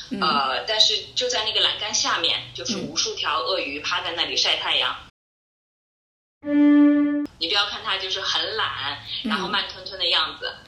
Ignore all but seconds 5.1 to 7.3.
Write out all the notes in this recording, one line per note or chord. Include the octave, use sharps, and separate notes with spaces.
D4